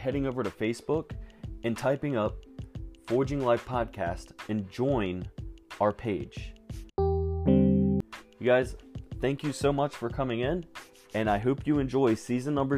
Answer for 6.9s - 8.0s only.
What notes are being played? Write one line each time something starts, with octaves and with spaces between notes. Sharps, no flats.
E2 G4
D3 G3 C4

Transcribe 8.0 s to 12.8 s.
You guys, thank you so much for coming in, and I hope you enjoy season number